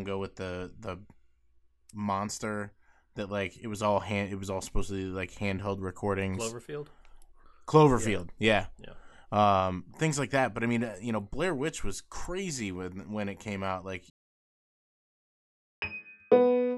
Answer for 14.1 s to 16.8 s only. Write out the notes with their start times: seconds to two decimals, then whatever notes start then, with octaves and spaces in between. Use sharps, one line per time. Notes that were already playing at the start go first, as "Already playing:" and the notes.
15.82 D#7
16.32 B3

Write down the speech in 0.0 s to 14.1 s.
ago with the the monster that like it was all hand it was all supposed to be like handheld recordings. Cloverfield. Cloverfield, yeah. Yeah. Um, things like that. But I mean, uh, you know, Blair Witch was crazy when when it came out. Like